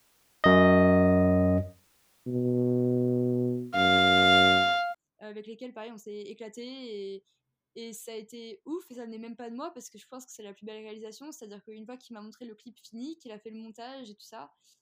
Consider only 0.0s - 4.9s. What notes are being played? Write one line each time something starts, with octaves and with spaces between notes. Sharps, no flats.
F#2 D#5
B2
F#2 F5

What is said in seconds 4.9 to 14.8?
avec lesquels pareil on s'est éclaté et et ça a été ouf, et ça venait même pas de moi, parce que je pense que c'est la plus belle réalisation. C'est-à-dire qu'une fois qu'il m'a montré le clip fini, qu'il a fait le montage et tout ça,